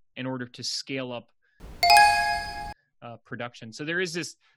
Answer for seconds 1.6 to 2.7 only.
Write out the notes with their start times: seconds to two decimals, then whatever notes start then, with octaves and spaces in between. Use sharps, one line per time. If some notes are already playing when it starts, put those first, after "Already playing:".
1.83 F5
1.90 G#5
1.97 G#6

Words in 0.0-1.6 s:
in order to scale up